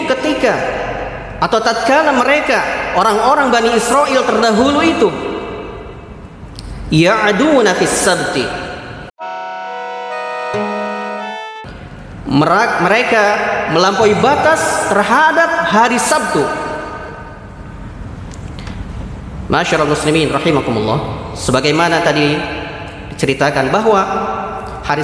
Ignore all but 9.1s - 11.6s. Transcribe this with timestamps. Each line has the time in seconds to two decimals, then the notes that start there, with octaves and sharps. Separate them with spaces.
9.21 E5 F#5 A#5
9.65 B4
10.10 D#5
10.54 G#3
11.19 A4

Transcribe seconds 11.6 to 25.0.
Mereka melampaui batas terhadap hari Sabtu. Masyarul muslimin rahimakumullah Sebagaimana tadi diceritakan bahwa Hari